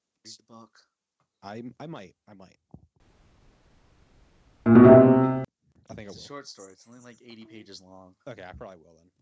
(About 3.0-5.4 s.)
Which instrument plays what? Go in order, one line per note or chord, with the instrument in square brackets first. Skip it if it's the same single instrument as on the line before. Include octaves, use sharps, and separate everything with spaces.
[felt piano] A#2
B2
C3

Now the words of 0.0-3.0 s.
Read the book. I I might I might.